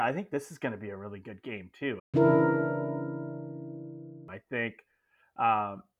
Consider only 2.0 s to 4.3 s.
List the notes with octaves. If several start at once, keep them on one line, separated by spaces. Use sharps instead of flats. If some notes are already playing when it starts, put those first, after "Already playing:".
C#3 E3 D4 E4 A#4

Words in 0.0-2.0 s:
I think this is going to be a really good game too.